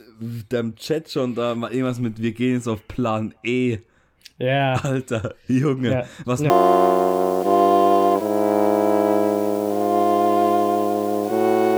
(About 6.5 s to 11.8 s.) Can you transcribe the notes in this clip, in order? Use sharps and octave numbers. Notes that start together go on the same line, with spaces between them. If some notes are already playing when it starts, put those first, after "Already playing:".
Already playing: F#2 F4
G2 F4
G#2 E4
F4
A2 F#4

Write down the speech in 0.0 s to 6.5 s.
dem Chat schon da mal irgendwas mit, wir gehen jetzt auf Plan E. ja, Alter, Junge, Ja, was ja.